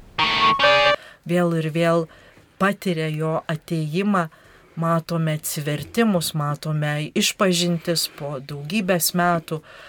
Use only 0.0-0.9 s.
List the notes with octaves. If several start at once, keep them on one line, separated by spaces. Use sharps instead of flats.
D#3 A3 C#6
C#4 G#4 D5 G6